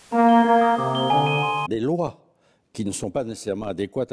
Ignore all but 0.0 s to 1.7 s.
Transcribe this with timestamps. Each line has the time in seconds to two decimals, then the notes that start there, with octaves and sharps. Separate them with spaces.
0.12 A#3 A#5
0.29 G7
0.45 A#3 G#6
0.61 D#6
0.78 C3 D6
0.95 G7
1.10 D3 G#5
1.26 D#7
1.43 C6